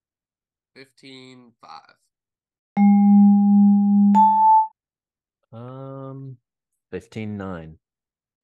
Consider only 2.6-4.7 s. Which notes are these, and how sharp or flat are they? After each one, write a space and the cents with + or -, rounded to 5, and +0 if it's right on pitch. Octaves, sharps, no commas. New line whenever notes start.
G#3 -45
A5 -5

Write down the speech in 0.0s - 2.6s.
15 5.